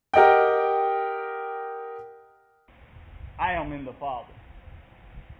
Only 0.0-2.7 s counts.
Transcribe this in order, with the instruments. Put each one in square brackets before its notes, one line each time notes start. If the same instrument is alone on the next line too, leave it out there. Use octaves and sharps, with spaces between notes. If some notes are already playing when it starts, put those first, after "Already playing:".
[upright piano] G4 A#4 D#5 F#5 G5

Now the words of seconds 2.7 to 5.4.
I am in the Father